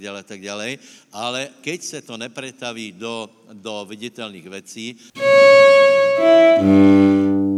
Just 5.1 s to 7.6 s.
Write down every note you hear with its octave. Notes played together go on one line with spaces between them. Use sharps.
C#5
E4
G2